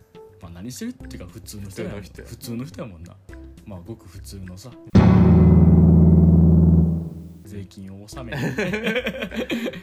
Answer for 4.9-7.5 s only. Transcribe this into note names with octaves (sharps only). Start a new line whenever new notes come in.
E2 A2 D3 F#3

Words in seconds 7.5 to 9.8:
税金を納めて。